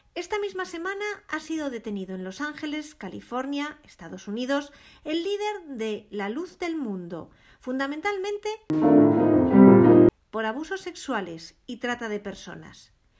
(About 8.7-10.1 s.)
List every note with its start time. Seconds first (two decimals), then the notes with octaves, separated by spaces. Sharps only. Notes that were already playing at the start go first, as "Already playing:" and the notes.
Already playing: D#3
8.81 A3 D4 F4 A#4
8.98 A2
9.16 F3 A#3 D#4
9.33 F2
9.51 C3 G3 C4 G4
9.67 A#2
9.84 F3 A#3 D#4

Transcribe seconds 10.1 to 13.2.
por abusos sexuales y trata de personas.